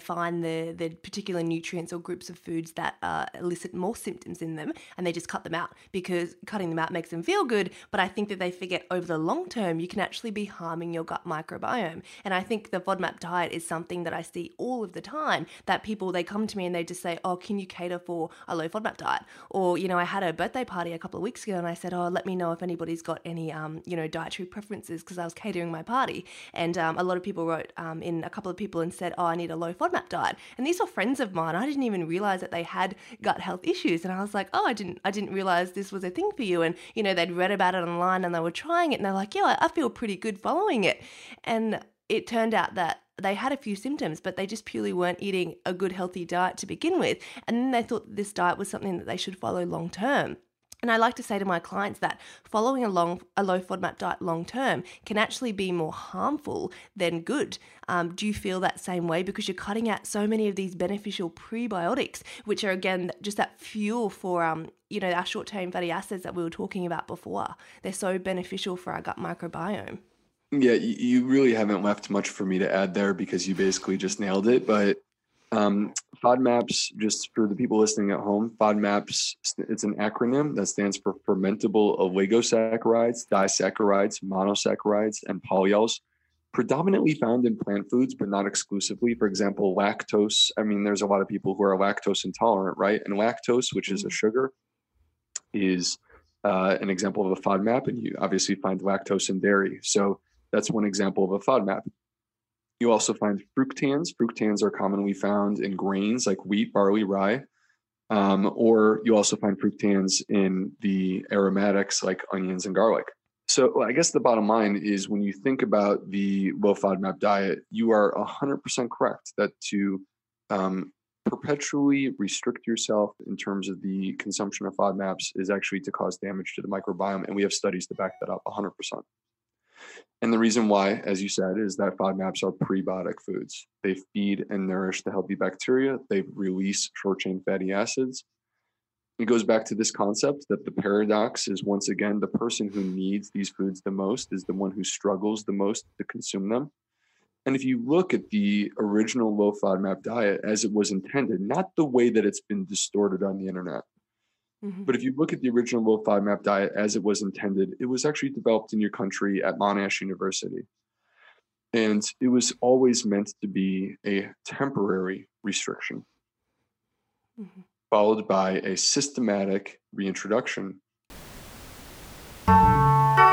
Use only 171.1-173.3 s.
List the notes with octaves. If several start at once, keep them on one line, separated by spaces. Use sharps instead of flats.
F#2 A3
A#1
C#3
F#4 A4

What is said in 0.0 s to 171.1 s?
find the, the particular nutrients or groups of foods that uh, elicit more symptoms in them and they just cut them out because cutting them out makes them feel good. But I think that they forget over the long term, you can actually be harming your gut microbiome. And I think the FODMAP diet is something that I see all of the time that people, they come to me and they just say, Oh, can you cater for a low FODMAP diet? Or, you know, I had a birthday party a couple of weeks ago and I said, Oh, let me know if anybody's got any, um, you know, diet dietary preferences because I was catering my party. And um, a lot of people wrote um, in a couple of people and said, Oh, I need a low FODMAP diet. And these were friends of mine. I didn't even realize that they had gut health issues. And I was like, Oh, I didn't, I didn't realize this was a thing for you. And, you know, they'd read about it online and they were trying it and they're like, Yeah, I feel pretty good following it. And it turned out that they had a few symptoms, but they just purely weren't eating a good, healthy diet to begin with. And then they thought this diet was something that they should follow long term. And I like to say to my clients that following a long, a low FODMAP diet long term can actually be more harmful than good. Um, do you feel that same way? Because you're cutting out so many of these beneficial prebiotics, which are again just that fuel for um, you know, our short term fatty acids that we were talking about before. They're so beneficial for our gut microbiome. Yeah, you really haven't left much for me to add there because you basically just nailed it. But Um, FODMAPs, just for the people listening at home, FODMAPs, it's an acronym that stands for fermentable oligosaccharides, disaccharides, monosaccharides, and polyols, predominantly found in plant foods, but not exclusively. For example, lactose. I mean, there's a lot of people who are lactose intolerant, right? And lactose, which is a mm. sugar, is uh, an example of a FODMAP, and you obviously find lactose in dairy. So that's one example of a FODMAP. You also find fructans. Fructans are commonly found in grains like wheat, barley, rye. Um, or you also find fructans in the aromatics like onions and garlic. So I guess the bottom line is when you think about the low FODMAP diet, you are 100% correct that to um, perpetually restrict yourself in terms of the consumption of FODMAPs is actually to cause damage to the microbiome. And we have studies to back that up 100%. And the reason why, as you said, is that FODMAPs are prebiotic foods. They feed and nourish the healthy bacteria. They release short chain fatty acids. It goes back to this concept that the paradox is once again the person who needs these foods the most is the one who struggles the most to consume them. And if you look at the original low FODMAP diet as it was intended, not the way that it's been distorted on the internet, Mm-hmm. But if you look at the original low FODMAP diet as it was intended, it was actually developed in your country at Monash University. And it was always meant to be a temporary restriction, mm-hmm. followed by a systematic reintroduction